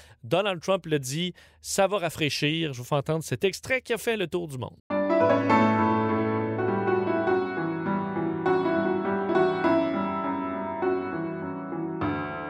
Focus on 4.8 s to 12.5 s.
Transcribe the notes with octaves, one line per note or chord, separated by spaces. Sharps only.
G3 D4 D5
E4 E5
A2 B4
C#4 C#5
A2 A3 A4
A2
A2
A2
F#4
G3 G4
F#4
G3
E4
F#2 F#4
E3
G3
E3
F#2 F#4
E4
G3
F#4
G3 G4
E4
E3 F#4
F#2 E4
G3
F#2
G3
F#2 F#4
E3
F#2
E3
D2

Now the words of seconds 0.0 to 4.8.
Donald Trump le dit, ça va rafraîchir. Je vous fais entendre cet extrait qui a fait le tour du monde.